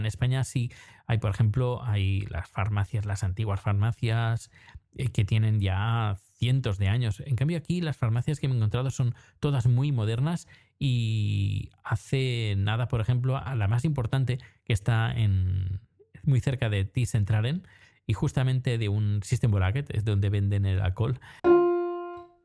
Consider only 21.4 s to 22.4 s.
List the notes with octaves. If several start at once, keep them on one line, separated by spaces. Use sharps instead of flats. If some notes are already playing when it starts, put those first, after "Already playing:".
F4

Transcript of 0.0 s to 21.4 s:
En España sí hay, por ejemplo, hay las farmacias, las antiguas farmacias que tienen ya cientos de años. En cambio aquí las farmacias que me he encontrado son todas muy modernas y hace nada, por ejemplo, a la más importante que está en, muy cerca de T-Centralen y justamente de un System Bracket, es donde venden el alcohol,